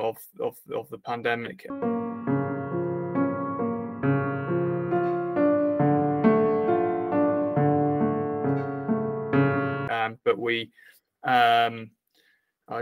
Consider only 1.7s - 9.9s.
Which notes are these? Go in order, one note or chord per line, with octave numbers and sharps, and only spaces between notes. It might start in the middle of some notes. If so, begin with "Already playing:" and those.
Already playing: C#4
A#3
C#3
F3
C#4
A#3
C#3
F3
F4
D4
D3
A3
F4
D4
D3
A3
C#3
A3
C#3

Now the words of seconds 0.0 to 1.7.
of, of of the pandemic.